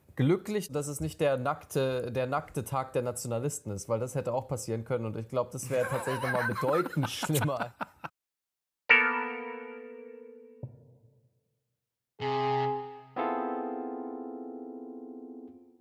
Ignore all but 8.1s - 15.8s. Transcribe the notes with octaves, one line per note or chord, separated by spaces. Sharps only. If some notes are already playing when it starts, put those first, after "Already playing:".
A#3 B3 A4 A#4
C3 G#4
B3 C4 E4 F4 G#4 A4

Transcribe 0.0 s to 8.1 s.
glücklich, dass es nicht der nackte, der nackte Tag der Nationalisten ist, weil das hätte auch passieren können und ich glaube, das wäre tatsächlich nochmal bedeutend schlimmer.